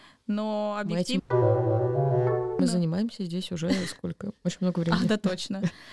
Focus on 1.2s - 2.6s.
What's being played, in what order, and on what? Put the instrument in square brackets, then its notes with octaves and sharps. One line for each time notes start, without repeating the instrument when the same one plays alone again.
[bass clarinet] B2 [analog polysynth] G4 B4
[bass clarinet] A2
B2
A2
B2
C#3
B2
[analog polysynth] F#4 A4